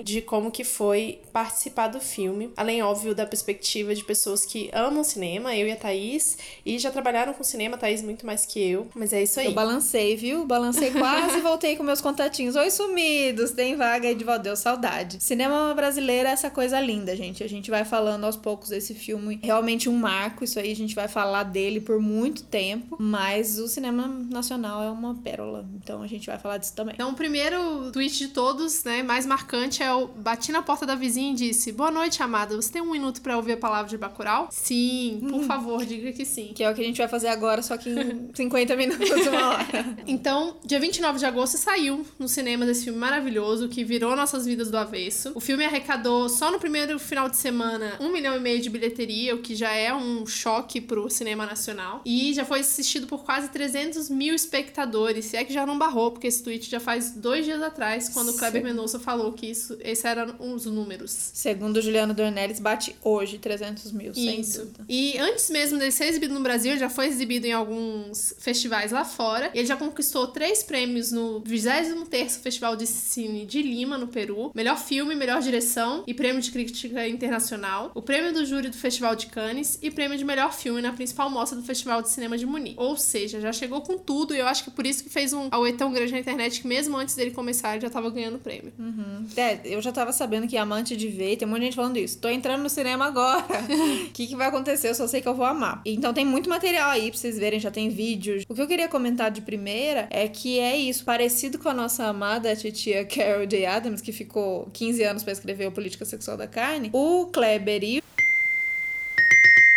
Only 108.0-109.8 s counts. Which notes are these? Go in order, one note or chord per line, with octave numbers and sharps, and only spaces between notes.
C7
A#6
C7
A#6
C7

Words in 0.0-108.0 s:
de como que foi participar do filme. Além, óbvio, da perspectiva de pessoas que amam cinema, eu e a Thaís, e já trabalharam com cinema, a Thaís muito mais que eu, mas é isso aí. Eu balancei, viu? Balancei quase e voltei com meus contatinhos. Oi, sumidos! Tem vaga aí de volta deu saudade. Cinema brasileiro é essa coisa linda, gente. A gente vai falando aos poucos desse filme. Realmente um marco, isso aí a gente vai falar dele por muito tempo. Mas o cinema nacional é uma pérola. Então a gente vai falar disso também. Então, o primeiro tweet de todos, né, mais marcante o bati na porta da vizinha e disse: Boa noite, amada. Você tem um minuto para ouvir a palavra de Bacurau? Sim, por hum. favor, diga que sim. Que é o que a gente vai fazer agora, só que em 50 minutos, uma hora. então, dia 29 de agosto saiu no cinema desse filme maravilhoso que virou nossa nossas vidas do avesso. O filme arrecadou só no primeiro final de semana um milhão e meio de bilheteria, o que já é um choque pro cinema nacional. E já foi assistido por quase 300 mil espectadores. Se é que já não barrou, porque esse tweet já faz dois dias atrás, quando o Kleber Mendonça falou que isso, esses eram os números. Segundo o Juliano Dornelles, bate hoje 300 mil, isso. E antes mesmo dele ser exibido no Brasil, ele já foi exibido em alguns festivais lá fora. Ele já conquistou três prêmios no 23º Festival de Cine de Lima, no Peru Peru, melhor filme, melhor direção e prêmio de crítica internacional, o prêmio do júri do Festival de Cannes e prêmio de melhor filme na principal mostra do Festival de Cinema de Munique. Ou seja, já chegou com tudo e eu acho que por isso que fez um auê tão grande na internet que mesmo antes dele começar ele já tava ganhando prêmio. Uhum. É, eu já tava sabendo que amante de ver, tem muita gente falando isso. Tô entrando no cinema agora. O que, que vai acontecer? Eu só sei que eu vou amar. Então tem muito material aí pra vocês verem, já tem vídeos. O que eu queria comentar de primeira é que é isso, parecido com a nossa amada titia Carol J. Adams, que ficou 15 anos para escrever o Política Sexual da Carne, o Kleber e